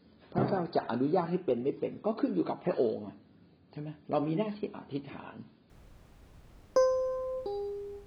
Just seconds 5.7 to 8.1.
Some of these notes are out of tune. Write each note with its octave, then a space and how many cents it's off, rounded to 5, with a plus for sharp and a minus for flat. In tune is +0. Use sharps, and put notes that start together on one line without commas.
C5 -20
G#4 -45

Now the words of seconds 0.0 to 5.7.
พระเจ้าจะอนุญาตให้เป็นไม่เป็น ก็ขึ้นอยู่กับพระองค์ช่ไหมเรามีหน้าที่อธิษฐาน